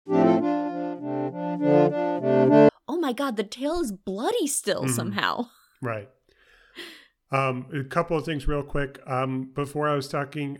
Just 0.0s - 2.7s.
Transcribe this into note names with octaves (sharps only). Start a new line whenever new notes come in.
A2 F3 A3 C4 D4 G4
F4 A4
F3 D4 F4
F3 D4
C3 A3 C4 D4
F3 D4
D3 F3 D4
F4
F3 D4
C3 A3 D4
D3 A3 D4